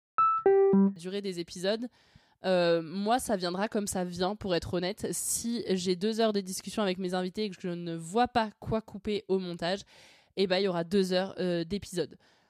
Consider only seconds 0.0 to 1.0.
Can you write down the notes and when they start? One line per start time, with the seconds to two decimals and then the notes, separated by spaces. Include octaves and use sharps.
0.18 E6
0.46 G4
0.73 G3